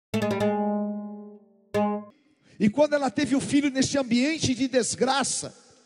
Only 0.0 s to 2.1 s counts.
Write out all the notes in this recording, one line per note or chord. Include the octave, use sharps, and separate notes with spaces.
A3
G#3
G3
G#3
G#3